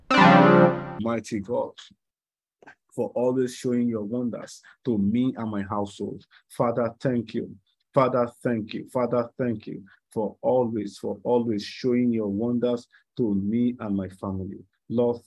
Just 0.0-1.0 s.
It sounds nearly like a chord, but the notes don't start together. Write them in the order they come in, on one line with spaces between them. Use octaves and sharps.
C4 D4 G3 F3 C#3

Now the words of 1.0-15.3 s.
mighty God, for always showing your wonders to me and my household. Father, thank you. Father, thank you. Father, thank you for always, for always showing your wonders to me and my family. Lord,